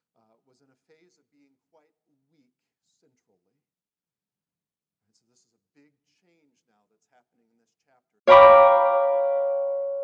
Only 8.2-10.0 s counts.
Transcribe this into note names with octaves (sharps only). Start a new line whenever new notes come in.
C#5 F5 G5 A#5 B5 D6